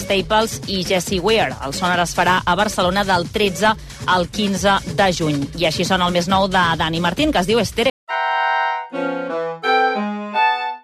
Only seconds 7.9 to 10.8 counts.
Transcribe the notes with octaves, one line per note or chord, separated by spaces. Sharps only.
B4 E5 F#5 G5 A#5 C6
F3 B3 C#4
E3
C4 A4 B4 G5
G#3
B3 G#4 F#5 A5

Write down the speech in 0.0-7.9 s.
Staples i Jesse Ware. El sonar es farà a Barcelona del 13 al 15 de juny. I així sona el més nou de Dani Martín, que es diu Esther